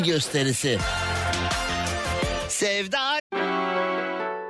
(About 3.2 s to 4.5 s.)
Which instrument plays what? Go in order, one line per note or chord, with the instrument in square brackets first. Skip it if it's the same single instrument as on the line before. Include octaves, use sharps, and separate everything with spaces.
[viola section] F#3 C#4 E4 [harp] G4
[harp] C#5
B4
A4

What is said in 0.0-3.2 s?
gösterisi. Sevda